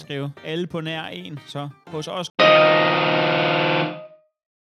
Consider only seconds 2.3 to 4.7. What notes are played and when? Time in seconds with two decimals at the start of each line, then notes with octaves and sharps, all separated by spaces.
2.40 D#3 F3 D#5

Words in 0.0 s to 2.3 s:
skrive, alle på nær en, så hos os